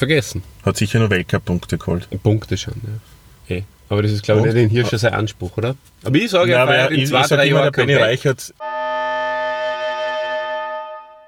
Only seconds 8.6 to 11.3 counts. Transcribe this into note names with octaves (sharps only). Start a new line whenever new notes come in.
D#5 A5